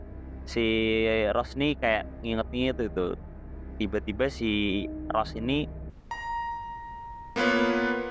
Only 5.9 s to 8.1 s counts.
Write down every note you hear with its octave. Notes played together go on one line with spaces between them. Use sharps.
A#5
A#3 B3 F4 B4 C#5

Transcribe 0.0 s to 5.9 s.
si Ros nih kayak nginget-nginget itu tiba-tiba si Ros ini